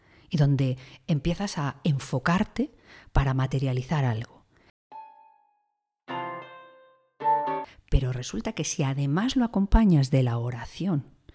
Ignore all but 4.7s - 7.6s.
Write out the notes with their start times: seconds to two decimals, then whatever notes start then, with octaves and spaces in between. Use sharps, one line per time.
4.92 G#5
6.08 C3 E3 F3 F4 C5 A#5
6.42 C5
7.20 D3 A3 A4 A#4
7.47 D#3 C#4 G4 C#5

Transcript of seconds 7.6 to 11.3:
Pero resulta que si además lo acompañas de la oración